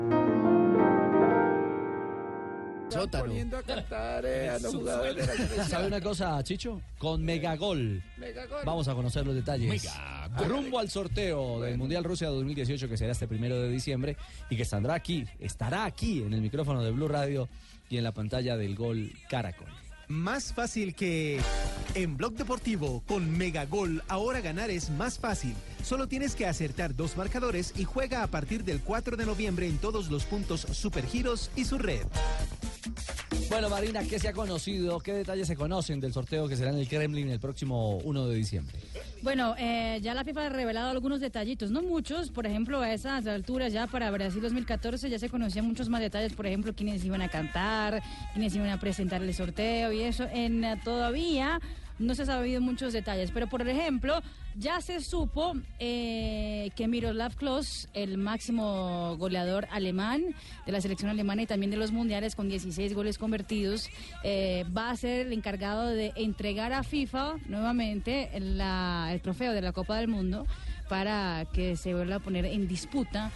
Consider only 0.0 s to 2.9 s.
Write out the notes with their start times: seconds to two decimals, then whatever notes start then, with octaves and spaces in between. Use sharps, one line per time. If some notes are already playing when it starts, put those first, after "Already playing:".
Already playing: A#2
0.10 C4 D#4
0.27 A3
0.45 F3 F4
0.61 G2
0.75 A4
0.78 C4 D#4 G4
0.96 A3 D#4
1.12 F3 D#4 G4
1.21 F4 A4
1.30 G4 A#4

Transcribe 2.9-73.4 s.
sótano. poniendo a cantar eh, a los jugadores de la. ¿Sabe una cosa, Chicho? Con Megagol. Megagol. Vamos a conocer los detalles. Megagol. Rumbo al sorteo del Mundial Rusia 2018 que será este primero de diciembre y que estará aquí, estará aquí en el micrófono de Blue Radio y en la pantalla del Gol Caracol. Más fácil que... En Blog Deportivo, con Megagol, ahora ganar es más fácil. Solo tienes que acertar dos marcadores y juega a partir del 4 de noviembre en todos los puntos Supergiros y su red. Bueno, Marina, ¿qué se ha conocido? ¿Qué detalles se conocen del sorteo que será en el Kremlin el próximo 1 de diciembre? Bueno, eh, ya la FIFA ha revelado algunos detallitos, no muchos, por ejemplo, a esas alturas ya para Brasil 2014 ya se conocían muchos más detalles, por ejemplo, quiénes iban a cantar, quiénes iban a presentar el sorteo y eso. En eh, todavía no se ha sabido muchos detalles, pero por ejemplo, ya se supo eh, que Miroslav Klose, el máximo goleador alemán de la selección alemana y también de los mundiales con 16 goles convertidos, eh, va a ser el encargado de entregar a FIFA nuevamente la- el trofeo de la Copa del Mundo para que se vuelva a poner en disputa.